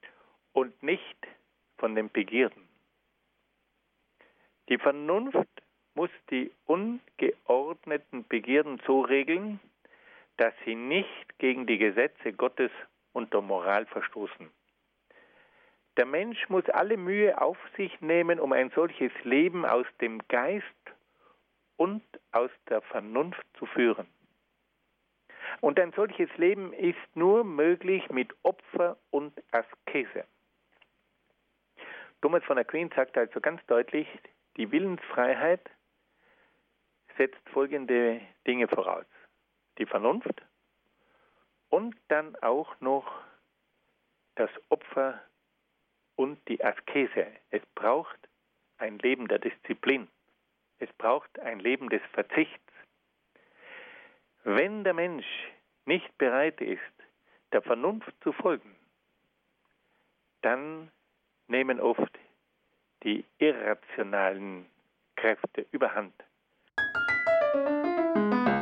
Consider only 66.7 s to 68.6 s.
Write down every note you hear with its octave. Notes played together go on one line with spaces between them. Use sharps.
G#6
F6
B6
E5
D5
C#4
D4
F4
E4
G#3
B3
C#2